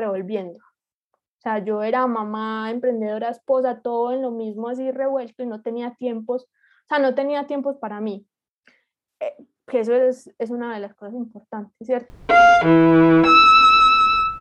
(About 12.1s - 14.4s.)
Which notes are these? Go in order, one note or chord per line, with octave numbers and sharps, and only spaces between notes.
F5
E3
E6